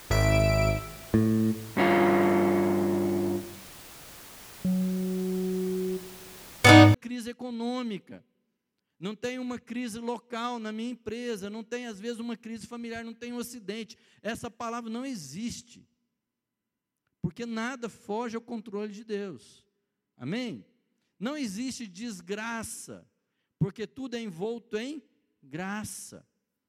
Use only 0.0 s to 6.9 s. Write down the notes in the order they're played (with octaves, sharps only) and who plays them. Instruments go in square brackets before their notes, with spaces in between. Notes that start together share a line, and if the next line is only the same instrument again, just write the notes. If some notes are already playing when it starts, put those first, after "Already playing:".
[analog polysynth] G#1 E5 D7
[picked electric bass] A2
[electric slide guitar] G2 C#4 F4
[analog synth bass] F#3
[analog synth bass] G#2 [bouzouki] B3 D4 D#4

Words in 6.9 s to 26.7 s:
crise econômica, não tem uma crise local na minha empresa, não tem às vezes uma crise familiar, não tem um acidente. Essa palavra não existe porque nada foge ao controle de Deus. Amém? Não existe desgraça, porque tudo é envolto em graça.